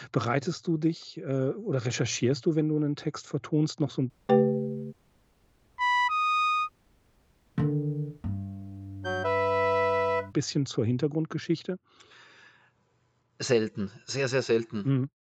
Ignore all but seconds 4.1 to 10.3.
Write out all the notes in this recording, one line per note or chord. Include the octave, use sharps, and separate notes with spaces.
C#3 A3 G4 B4 G5
B5
D#6
D3 D#3
G2
F#3 G6
B4 E5